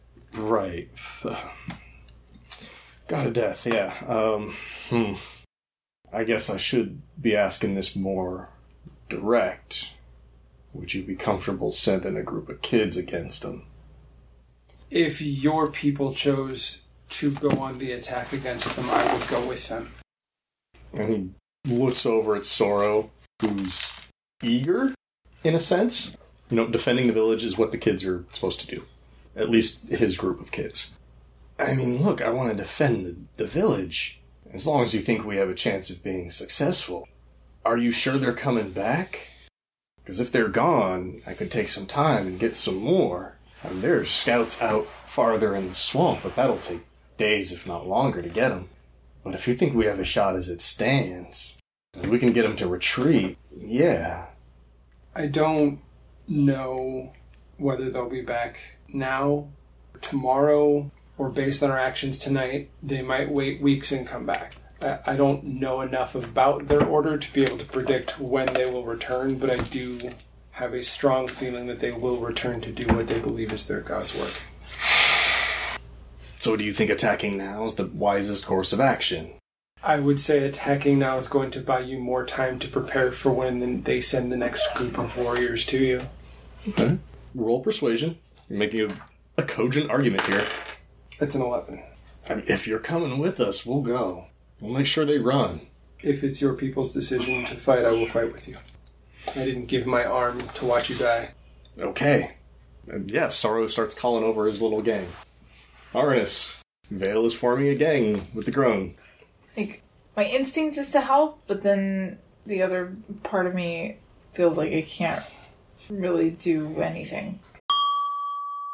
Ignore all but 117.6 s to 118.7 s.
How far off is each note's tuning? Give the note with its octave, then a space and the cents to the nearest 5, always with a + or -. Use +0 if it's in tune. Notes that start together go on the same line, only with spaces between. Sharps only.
D6 -45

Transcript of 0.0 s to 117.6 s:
Right. God of death, yeah. Um, hmm. I guess I should be asking this more direct. Would you be comfortable sending a group of kids against them? If your people chose to go on the attack against them, I would go with them. And he looks over at Sorrow, who's eager, in a sense, You know, defending the village is what the kids are supposed to do. At least his group of kids. I mean, look, I want to defend the, the village. As long as you think we have a chance of being successful. Are you sure they're coming back? Because if they're gone, I could take some time and get some more. And there's scouts out farther in the swamp, but that'll take days, if not longer, to get them. But if you think we have a shot as it stands, and we can get them to retreat, yeah. I don't know whether they'll be back now, tomorrow, or based on our actions tonight. They might wait weeks and come back. I I don't know enough about their order to be able to predict when they will return, but I do have a strong feeling that they will return to do what they believe is their God's work. So do you think attacking now is the wisest course of action? I would say attacking now is going to buy you more time to prepare for when they send the next group of warriors to you. Okay. Roll persuasion. You're making a, a cogent argument here. It's an 11. I mean, if you're coming with us, we'll go. We'll make sure they run. If it's your people's decision to fight, I will fight with you. I didn't give my arm to watch you die. Okay. And yeah, Sorrow starts calling over his little gang. Arnis, Vale is forming a gang with the Grung. I think my instinct is to help, but then the other part of me feels like I can't really do anything.